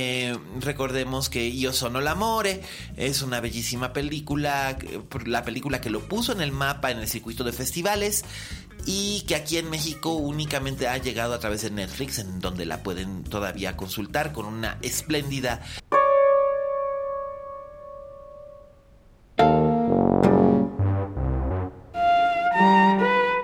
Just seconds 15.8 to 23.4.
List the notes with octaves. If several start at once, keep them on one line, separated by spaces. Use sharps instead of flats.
C#5 D5
D#2 A#3 A4 F5
F#1
A#2 C#3 G3
G2
C2
F#2
F5
G3 A#5
B4